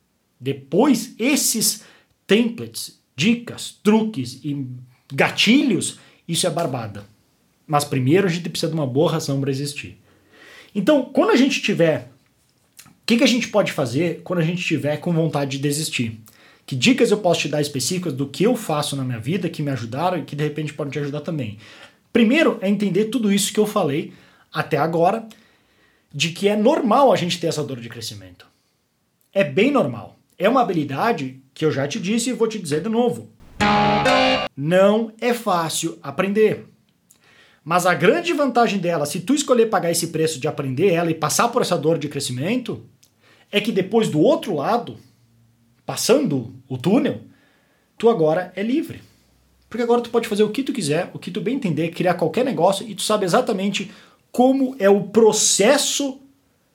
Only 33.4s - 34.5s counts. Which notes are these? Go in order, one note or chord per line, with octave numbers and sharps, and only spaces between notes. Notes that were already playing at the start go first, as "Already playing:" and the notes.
D2 G#3 G#5
C4 C5 D5 F#5 C6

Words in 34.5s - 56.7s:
Não é fácil aprender. Mas a grande vantagem dela, se tu escolher pagar esse preço de aprender ela e passar por essa dor de crescimento, é que depois do outro lado, passando o túnel, tu agora é livre. Porque agora tu pode fazer o que tu quiser, o que tu bem entender, criar qualquer negócio e tu sabe exatamente como é o processo